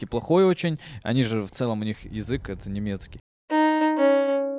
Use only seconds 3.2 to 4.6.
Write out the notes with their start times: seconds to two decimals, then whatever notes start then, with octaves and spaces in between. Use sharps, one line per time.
3.50 D#4
3.98 C#4